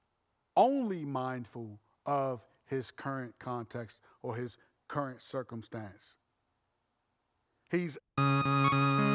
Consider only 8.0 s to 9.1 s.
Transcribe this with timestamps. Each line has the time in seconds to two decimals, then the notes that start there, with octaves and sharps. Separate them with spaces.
8.18 C#3 D#6
8.45 C#3
8.64 C#6
8.72 C#3 D#6
8.98 G#3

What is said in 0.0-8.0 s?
only mindful of his current context or his current circumstance. He's